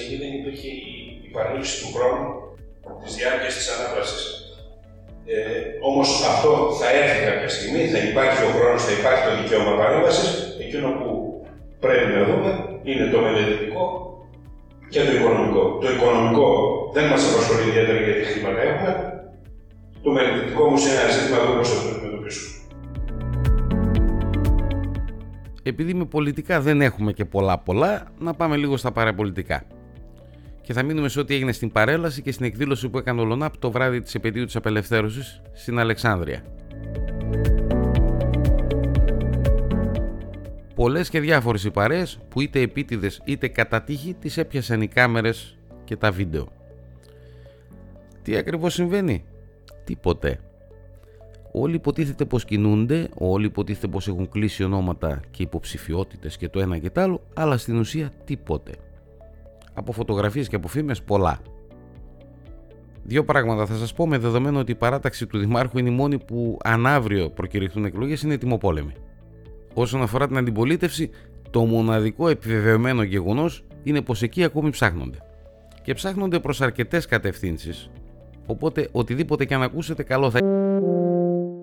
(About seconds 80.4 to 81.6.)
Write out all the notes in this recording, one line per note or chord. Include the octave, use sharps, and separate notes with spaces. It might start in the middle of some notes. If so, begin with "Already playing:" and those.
Already playing: G3
F3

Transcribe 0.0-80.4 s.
γιατί δεν υπήρχε η παρέλυση του χρόνου της διάρκειας της ανάπλαση. Ε, Όμως αυτό θα έρθει κάποια στιγμή, θα υπάρχει ο χρόνος, θα υπάρχει το δικαίωμα παρέμβασης. Εκείνο που πρέπει να δούμε είναι το μελετητικό και το οικονομικό. Το οικονομικό δεν μας απασχολεί ιδιαίτερα γιατί χρήματα έχουμε. Το μελετητικό όμως είναι ένα ζήτημα που θα το αντιμετωπίσουμε. Επειδή με πολιτικά δεν έχουμε και πολλά πολλά, να πάμε λίγο στα παραπολιτικά. Και θα μείνουμε σε ό,τι έγινε στην παρέλαση και στην εκδήλωση που έκανε ο Λονάπ το βράδυ της επαιτίου της απελευθέρωσης στην Αλεξάνδρεια. Πολλές και διάφορες οι παρέες που είτε επίτηδες είτε κατά τύχη τις έπιασαν οι κάμερες και τα βίντεο. Τι ακριβώς συμβαίνει; Τίποτε. όλοι υποτίθεται πως κινούνται, όλοι υποτίθεται πως έχουν κλείσει ονόματα και υποψηφιότητες και το ένα και το άλλο, αλλά στην ουσία τίποτε. Από φωτογραφίες και από φήμες πολλά. Δύο πράγματα θα σας πω με δεδομένο ότι η παράταξη του Δημάρχου είναι η μόνη που αν αύριο προκηρυχθούν εκλογές είναι τιμοπόλεμη. Όσον αφορά την αντιπολίτευση, το μοναδικό επιβεβαιωμένο γεγονός είναι πως εκεί ακόμη ψάχνονται. Και ψάχνονται προς αρκετές κατευθύνσεις, οπότε οτιδήποτε και αν ακούσετε καλό θα